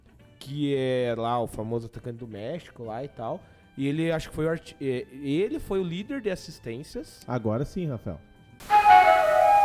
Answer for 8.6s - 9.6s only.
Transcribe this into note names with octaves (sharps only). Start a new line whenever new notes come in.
G#5
F#5
E5
D#5
G#5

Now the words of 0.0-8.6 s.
que é lá o famoso atacante do México lá e tal. E ele acho que foi o eh, ele foi o líder de assistências. Agora sim, Rafael.